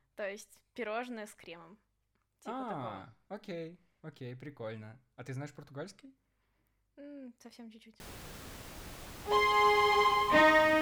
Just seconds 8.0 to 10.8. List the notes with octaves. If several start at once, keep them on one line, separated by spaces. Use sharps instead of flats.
G#4 C6
D#4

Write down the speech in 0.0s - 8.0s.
то есть пирожное с кремом. Типа такого. А, окей, окей, прикольно. А ты знаешь португальский? М, совсем чуть-чуть.